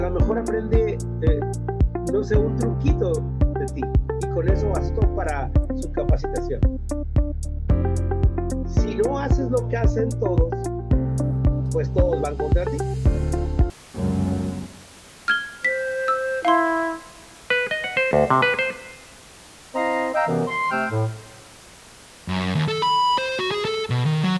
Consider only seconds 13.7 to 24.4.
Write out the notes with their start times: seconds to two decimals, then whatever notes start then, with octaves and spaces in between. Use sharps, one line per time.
13.94 G1 C#2 F#2
15.28 F6 G#6 G7
15.65 C5 B6
16.08 E6
16.45 E4 F5 C6
17.50 B4
17.71 D#5
17.84 F#5
17.97 C5
18.13 D2
18.30 C3
18.42 B4
18.59 C5
19.75 C4 E4 D#5 F5 A#5
20.14 D#5 F5 G5 A#5 E6
20.27 F#2 C3 E3 B3 C#4
20.47 C6
20.71 C3 A3 G5 E6 F6
20.91 A2
22.28 F#2
22.55 D#2
22.68 A4
22.82 B5
23.18 C5
23.39 F#4
23.51 G#4
23.65 A4
23.90 B2
24.06 D#3
24.24 F#3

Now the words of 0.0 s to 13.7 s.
lo mejor aprende, eh, no sé, un truquito de ti y con eso bastó para su capacitación. Si no haces lo que hacen todos, pues todos van contra ti.